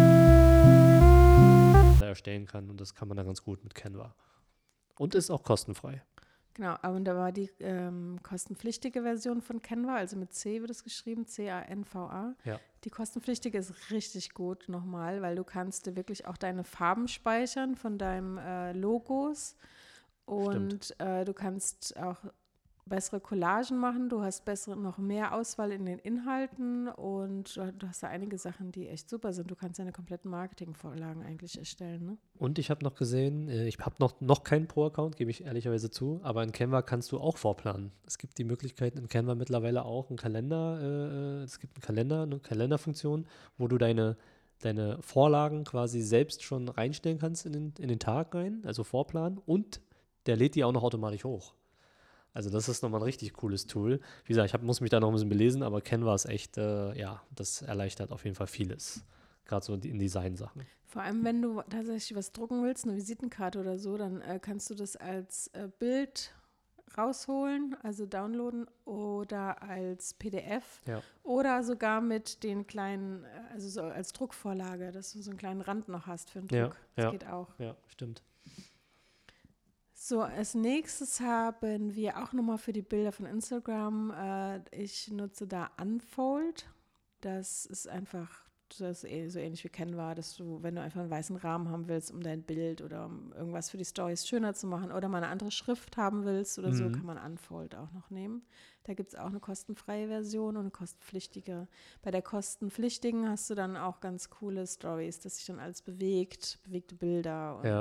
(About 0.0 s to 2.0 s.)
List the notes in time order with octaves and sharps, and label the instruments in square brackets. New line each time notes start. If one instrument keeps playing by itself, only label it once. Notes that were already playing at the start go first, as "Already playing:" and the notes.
Already playing: [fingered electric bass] C3 F3 C4 [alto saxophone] E4
[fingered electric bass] C2
C3 F3 C4
[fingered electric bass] C2 [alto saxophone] F4
[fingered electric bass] C3 G3
[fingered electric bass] C2 [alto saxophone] G4
[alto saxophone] F4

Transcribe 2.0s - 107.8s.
da erstellen kann und das kann man da ganz gut mit Canva. Und ist auch kostenfrei. Genau, aber da war die ähm, kostenpflichtige Version von Canva, also mit C wird es geschrieben, C-A-N-V-A. Ja. Die kostenpflichtige ist richtig gut nochmal, weil du kannst wirklich auch deine Farben speichern von deinem äh, Logos und äh, du kannst auch bessere Collagen machen, du hast bessere, noch mehr Auswahl in den Inhalten und du, hast da einige Sachen, die echt super sind. Du kannst deine kompletten Marketingvorlagen eigentlich erstellen, ne? Und ich habe noch gesehen, äh, ich habe noch, noch keinen Pro-Account, gebe ich ehrlicherweise zu, aber in Canva kannst du auch vorplanen. Es gibt die Möglichkeit in Canva mittlerweile auch einen Kalender, äh, es gibt einen Kalender, eine Kalenderfunktion, wo du deine, deine Vorlagen quasi selbst schon reinstellen kannst in den, in den Tag rein, also vorplanen und der lädt die auch noch automatisch hoch. Also das ist nochmal ein richtig cooles Tool. Wie gesagt, ich hab, muss mich da noch ein bisschen belesen, aber Canva ist echt, äh, ja, das erleichtert auf jeden Fall vieles. Gerade so in Design-Sachen. Vor allem, wenn du tatsächlich was drucken willst, eine Visitenkarte oder so, dann äh, kannst du das als äh, Bild rausholen, also downloaden oder als PDF Ja. oder sogar mit den kleinen, äh, also so als Druckvorlage, dass du so einen kleinen Rand noch hast für den Druck. Ja, das ja. geht auch. Ja, stimmt. So, als nächstes haben wir auch nochmal für die Bilder von Instagram, äh, ich nutze da Unfold. Das ist einfach, das ist eh- so ähnlich wie Canva, dass du, wenn du einfach einen weißen Rahmen haben willst, um dein Bild oder um irgendwas für die Stories schöner zu machen oder mal eine andere Schrift haben willst oder so, Mhm. kann man Unfold auch noch nehmen. Da gibt es auch eine kostenfreie Version und eine kostenpflichtige. Bei der kostenpflichtigen hast du dann auch ganz coole Stories, dass sich dann alles bewegt, bewegte Bilder und Ja.